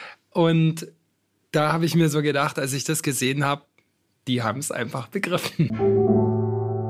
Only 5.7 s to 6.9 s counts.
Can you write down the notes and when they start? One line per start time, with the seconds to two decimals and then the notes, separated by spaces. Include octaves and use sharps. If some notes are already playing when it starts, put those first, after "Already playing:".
Already playing: A2
5.79 G4
5.85 A2
5.96 F#4
6.07 A2
6.14 A3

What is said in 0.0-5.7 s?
Und da habe ich mir so gedacht, als ich das gesehen habe, die haben es einfach begriffen.